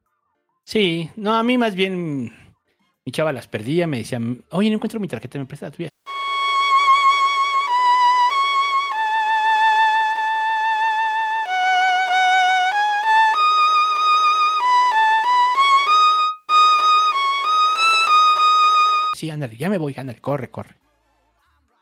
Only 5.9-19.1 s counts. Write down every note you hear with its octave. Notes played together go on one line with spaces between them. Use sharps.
C#6
B5
C#6
A5
A5
F#5
F#5
G#5
A5
D#6
D#6
B5
A5
B5
C#6
D#6
D#6
D#6
C#6
D#6
E6
D#6
D#6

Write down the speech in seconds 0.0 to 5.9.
Sí, no, a mí más bien mi chava las perdía, me decía, oye, no encuentro mi tarjeta, me presta la tuya.